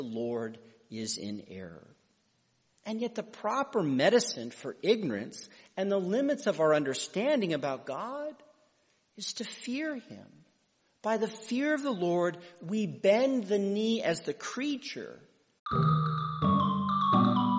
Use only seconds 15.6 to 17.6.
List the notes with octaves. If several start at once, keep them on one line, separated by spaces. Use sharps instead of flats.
D6
D2 C3 D#3 D#6
D#6
D6
D#6
D6
F#2 D3 G3 C#6
C6
D6
C#6
A#2 G3 B3 D6
D6
B5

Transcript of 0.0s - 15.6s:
Lord is in error. And yet the proper medicine for ignorance and the limits of our understanding about God is to fear Him. By the fear of the Lord, we bend the knee as the creature